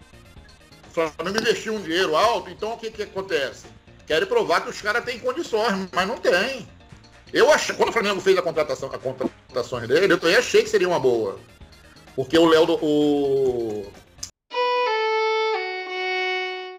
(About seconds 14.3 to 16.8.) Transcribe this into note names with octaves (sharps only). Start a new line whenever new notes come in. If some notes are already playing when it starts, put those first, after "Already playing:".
B4
A4
F#4
F#4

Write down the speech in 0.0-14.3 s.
O Flamengo investiu um dinheiro alto, então o que, que acontece? Querem provar que os caras têm condições, mas não tem. Eu achei, quando o Flamengo fez a contratação, a contratações dele, eu também achei que seria uma boa. Porque o Léo, o,